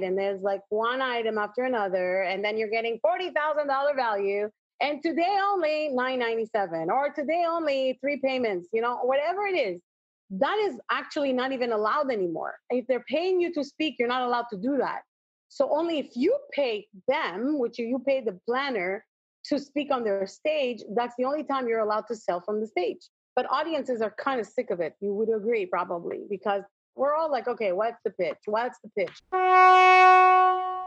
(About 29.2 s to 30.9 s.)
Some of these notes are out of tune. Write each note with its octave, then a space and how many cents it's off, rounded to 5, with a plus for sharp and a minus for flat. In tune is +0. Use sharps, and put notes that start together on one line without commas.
F#4 +0